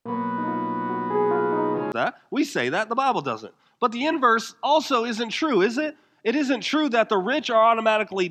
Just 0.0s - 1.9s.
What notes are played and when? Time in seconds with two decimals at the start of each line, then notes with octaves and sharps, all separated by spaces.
0.06 B2 F#3 A#3 B3
0.38 D#4
0.48 F4
0.90 F#4
1.10 G#4
1.31 F4
1.52 D#4
1.74 C#3 F3 G#3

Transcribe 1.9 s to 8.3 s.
that. We say that, the Bible doesn't. But the inverse also isn't true, is it? It isn't true that the rich are automatically